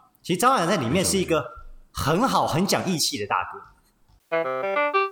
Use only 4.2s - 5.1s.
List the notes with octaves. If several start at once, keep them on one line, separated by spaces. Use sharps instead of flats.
E3
C3
G3
D4
G4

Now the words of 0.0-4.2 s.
其实张耀扬在里面是一个很好很讲义气的大哥，